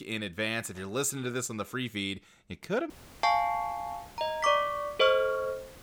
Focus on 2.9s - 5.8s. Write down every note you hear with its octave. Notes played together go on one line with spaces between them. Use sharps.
F5 G#5 A5 C#6 G6 C7
D#5 A#5
D5 C#6 D6 B6
A4 C5 D#5 C#6 F6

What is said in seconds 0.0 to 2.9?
in advance. If you're listening to this on the free feed, you could have